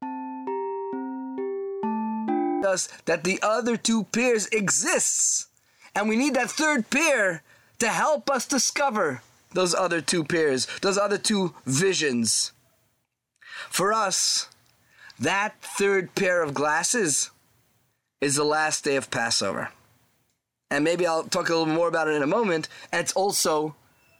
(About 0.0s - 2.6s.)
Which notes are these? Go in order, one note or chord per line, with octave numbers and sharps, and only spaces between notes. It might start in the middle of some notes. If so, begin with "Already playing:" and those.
C4 A5
G4 A#5
C4
G4
A3 A5
D4 F4 G5